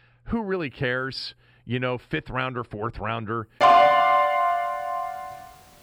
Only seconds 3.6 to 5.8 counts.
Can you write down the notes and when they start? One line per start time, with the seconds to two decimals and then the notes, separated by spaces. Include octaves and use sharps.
3.61 D5 F5 F#5 C6